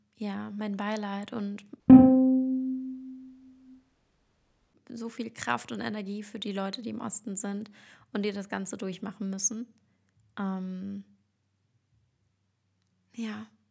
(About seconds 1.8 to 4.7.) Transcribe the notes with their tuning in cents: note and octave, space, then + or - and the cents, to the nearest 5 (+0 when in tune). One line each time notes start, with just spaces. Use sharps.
C4 -10